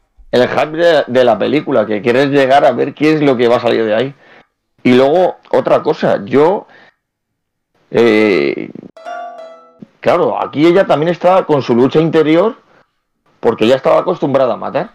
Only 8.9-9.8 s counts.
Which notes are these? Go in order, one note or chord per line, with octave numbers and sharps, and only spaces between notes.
E5
C3 E3 B3 F5
E5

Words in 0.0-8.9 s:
El hype de, la película, que quieres llegar a ver qué es lo que va a salir de ahí. Y luego, otra cosa, yo. Eh,